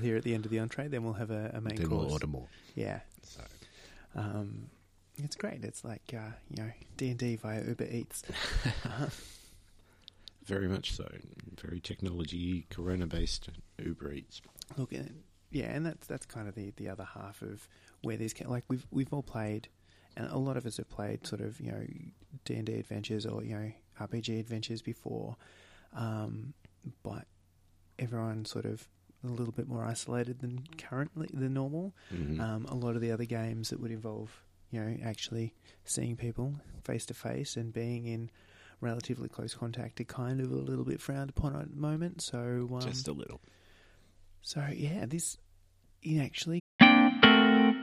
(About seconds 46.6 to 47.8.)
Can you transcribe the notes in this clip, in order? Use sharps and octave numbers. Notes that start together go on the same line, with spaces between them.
A#3 C4 D4 G5
A3 C4 F#4 A4 A#4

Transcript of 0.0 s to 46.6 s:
here at the end of the entree, then we'll have a, a main Then course. we'll order more. Yeah, So um, it's great. It's like uh, you know D and D via Uber Eats. Very much so. Very technology, Corona based Uber Eats. Look, yeah, and that's that's kind of the, the other half of where these like we've we've all played, and a lot of us have played sort of you know D and D adventures or you know RPG adventures before, um, but everyone sort of a little bit more isolated than currently than normal. Mhm. Um, a lot of the other games that would involve you know actually seeing people face to face and being in relatively close contact are kind of a little bit frowned upon at the moment. So um, Just a little. so yeah, this it actually